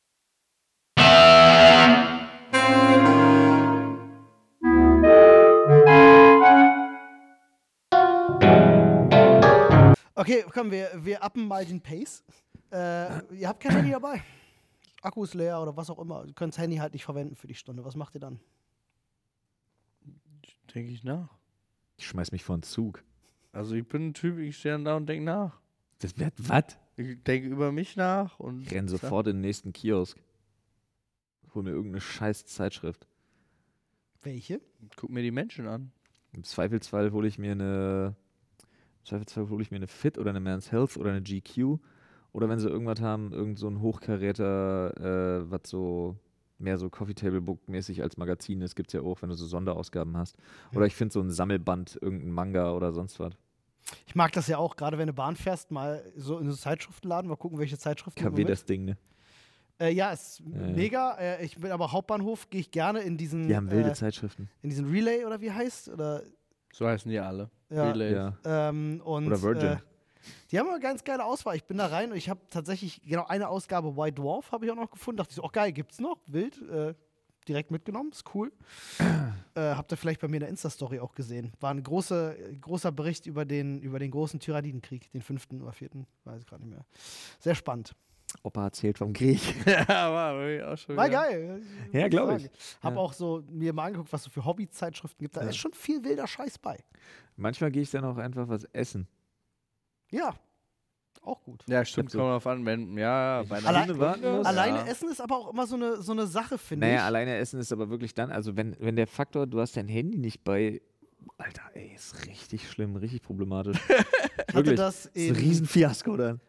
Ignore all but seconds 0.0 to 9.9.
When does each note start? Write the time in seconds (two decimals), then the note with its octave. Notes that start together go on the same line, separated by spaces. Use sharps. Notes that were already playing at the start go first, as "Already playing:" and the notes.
0.98 B3 E5
2.53 A2 C4 C#4 F4
3.05 D#3
4.64 D2 B3 E4
5.02 F4 G4 A4 D#5
5.67 D3
5.87 C#4 A4 F5 G#5 B5 C6
6.41 C#4 F#5
7.92 F4 F#4
8.41 G2 B2 E3 F#3 G#3
9.11 C3 G3 A3 F4
9.42 G4 G#4 A#4 C#5 D5 G#5
9.71 G#1 C#2 G#2 D#5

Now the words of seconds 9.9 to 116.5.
Okay, komm, wir, wir uppen mal den Pace. Äh, ihr habt kein Handy dabei. Akku ist leer oder was auch immer. Ihr könnt das Handy halt nicht verwenden für die Stunde. Was macht ihr dann? Denke ich nach. Ich schmeiß mich vor den Zug. Also ich bin ein Typ, ich stehe dann da und denke nach. Das wird was? Ich denke über mich nach und Ich renn sofort in den nächsten Kiosk. Hol mir irgendeine scheiß Zeitschrift. Welche? guck mir die Menschen an. Im Zweifelsfall hole ich mir eine. Im Zweifelsfall hole ich mir eine Fit oder eine Man's Health oder eine GQ. Oder wenn sie irgendwas haben, irgend so ein Hochkaräter, äh, was so mehr so Coffee Table Book mäßig als Magazin ist, gibt es ja auch, wenn du so Sonderausgaben hast. Oder ich finde so ein Sammelband, irgendein Manga oder sonst was. Ich mag das ja auch, gerade wenn du Bahn fährst, mal so in so Zeitschriftenladen, mal gucken, welche Zeitschriften KW das Ding, ne? Äh, ja, ist Ja, ja. mega. Äh, ich bin aber Hauptbahnhof, gehe ich gerne in diesen, Die haben wilde äh, Zeitschriften. in diesen Relay oder wie heißt? Oder, So heißen die alle. Ja. Relays. Ja. ähm, und, Oder Virgin. Die haben eine ganz geile Auswahl. Ich bin da rein und ich habe tatsächlich genau eine Ausgabe White Dwarf habe ich auch noch gefunden. Dachte ich so, oh geil, gibt's noch? Wild. Äh, direkt mitgenommen, ist cool. äh, habt ihr vielleicht bei mir in der Insta-Story auch gesehen. War ein großer, großer Bericht über den, über den großen Tyranidenkrieg, den fünften oder vierten, weiß ich gerade nicht mehr. Sehr spannend. Opa erzählt vom Krieg. ja, war auch schon War geil. Ja, glaub ich. Hab Ja. auch so mir mal angeguckt, was so für Hobbyzeitschriften gibt. Da ist schon viel wilder Scheiß bei. Manchmal gehe ich dann auch einfach was essen. Ja, auch gut. Ja, stimmt, kommt drauf an, wenn, ja, bei einer Allein- warten muss. Alleine ja. essen ist aber auch immer so eine, so eine Sache, finde Naja, ich. alleine essen ist aber wirklich dann, also wenn, wenn der Faktor, du hast dein Handy nicht bei, Alter, ey, ist richtig schlimm, richtig problematisch. Ich hatte das ist ein in, Riesenfiasko dann.